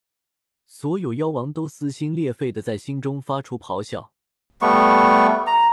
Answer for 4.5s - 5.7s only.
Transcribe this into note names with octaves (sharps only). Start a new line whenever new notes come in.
G3 A3 B3 C#6
A#5